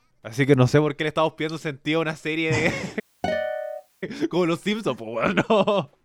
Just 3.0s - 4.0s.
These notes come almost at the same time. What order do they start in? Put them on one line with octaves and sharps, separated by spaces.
F#5 D#5 D5